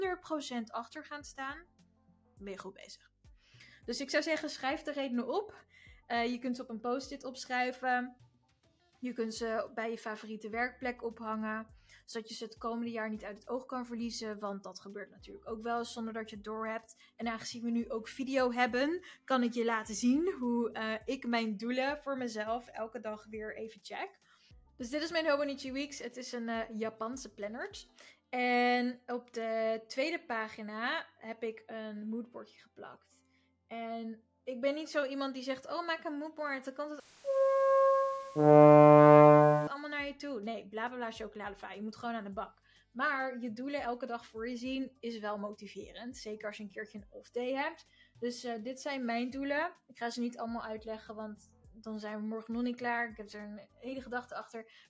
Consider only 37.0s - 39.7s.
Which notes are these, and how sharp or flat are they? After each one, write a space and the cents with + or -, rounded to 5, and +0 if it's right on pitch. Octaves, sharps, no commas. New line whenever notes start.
C#5 -40
D3 +30